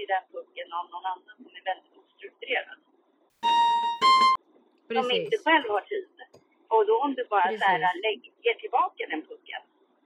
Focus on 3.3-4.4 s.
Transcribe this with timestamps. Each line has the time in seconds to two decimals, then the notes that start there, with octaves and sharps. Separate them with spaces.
3.43 A#5
4.02 C6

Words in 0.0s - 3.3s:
ju den pucken av någon annan som är väldigt ostrukturerad.